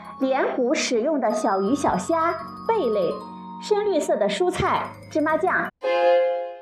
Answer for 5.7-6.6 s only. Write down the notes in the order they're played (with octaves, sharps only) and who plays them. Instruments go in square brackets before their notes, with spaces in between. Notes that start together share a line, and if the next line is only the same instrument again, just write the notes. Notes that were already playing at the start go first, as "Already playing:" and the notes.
[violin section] F4 G#4 C5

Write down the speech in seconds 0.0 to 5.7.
连骨使用的小鱼小虾、贝类、深绿色的蔬菜、芝麻酱、